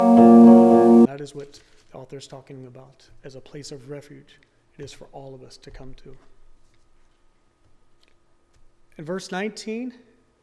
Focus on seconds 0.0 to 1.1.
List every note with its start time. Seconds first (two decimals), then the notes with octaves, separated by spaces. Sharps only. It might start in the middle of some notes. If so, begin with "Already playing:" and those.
Already playing: F#3 A#3
0.17 A#2
0.44 F#3 A#3
0.71 A#2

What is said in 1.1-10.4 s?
that is what the author is talking about as a place of refuge. It is for all of us to come to. In verse 19,